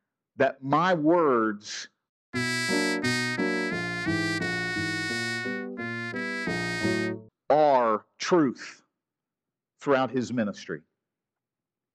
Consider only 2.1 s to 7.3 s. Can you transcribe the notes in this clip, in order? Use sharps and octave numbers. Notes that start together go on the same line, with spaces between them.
B2 E4
F#3 A#3 D4
B2 D#4
F#3 A#3 D4 E4
A#1 F4
G#2 E3 G4
A#1 F#4
G#2 E3
A#2
G3 B3
A#2 F4
G3 B3 E4
A#1 D#4
A2 F#3 A3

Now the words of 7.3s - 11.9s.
are truth throughout his ministry.